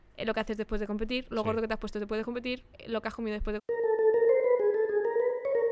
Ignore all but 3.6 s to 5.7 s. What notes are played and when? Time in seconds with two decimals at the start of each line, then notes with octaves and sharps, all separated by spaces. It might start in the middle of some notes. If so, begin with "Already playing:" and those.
3.69 A#4
3.84 A4
3.99 A4
4.14 A#4
4.29 C5
4.44 B4
4.60 G#4
4.74 A4
4.89 G#4
5.05 A#4
5.20 B4
5.45 C#5
5.55 A#4